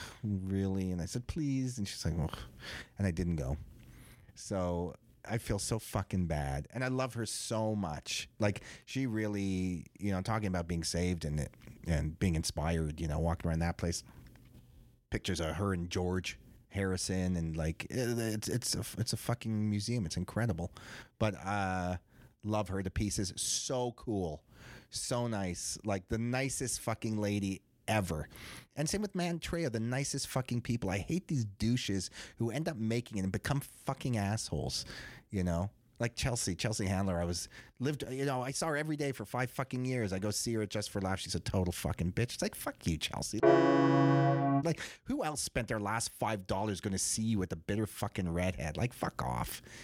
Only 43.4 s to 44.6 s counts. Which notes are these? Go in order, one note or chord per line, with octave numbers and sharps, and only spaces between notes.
C#3 E3 F4 G#4 E5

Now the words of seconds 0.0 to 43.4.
really and I said please and she's like Ugh. and I didn't go so I feel so fucking bad. And I love her so much. Like she really, you know, talking about being saved and and being inspired, you know, walking around that place. Pictures of her and George Harrison and like it's it's a, it's a fucking museum. It's incredible. But uh love her to pieces. So cool. So nice. Like the nicest fucking lady ever. And same with Mantrea, the nicest fucking people. I hate these douches who end up making it and become fucking assholes, you know? Like Chelsea, Chelsea Handler. I was lived, you know, I saw her every day for five fucking years. I go see her Just for Laughs. She's a total fucking bitch. It's like, fuck you, Chelsea.